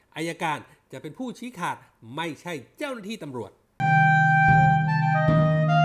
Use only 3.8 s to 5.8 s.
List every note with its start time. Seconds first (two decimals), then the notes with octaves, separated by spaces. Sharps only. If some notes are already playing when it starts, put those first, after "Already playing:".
Already playing: C3 D#3 G3 D4 G5
4.48 C3 D#3 G3
4.88 A5
5.01 G5
5.15 D#5
5.28 D#3 A#3 D4
5.68 F5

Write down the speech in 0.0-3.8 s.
อายการจะเป็นผู้ชี้ขาดไม่ใช่เจ้าหน้าที่ตำรวจ